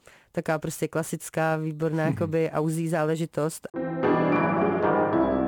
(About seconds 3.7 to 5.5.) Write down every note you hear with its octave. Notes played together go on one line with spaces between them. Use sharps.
E3 C4
B2 E3 G3 D4 G#4
A1 G2 E3 F#3 D7
F3 G#3
G#2 D#3 G3
C2 E4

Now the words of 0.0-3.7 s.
taková prostě klasická, výborná jakoby auzí záležitost.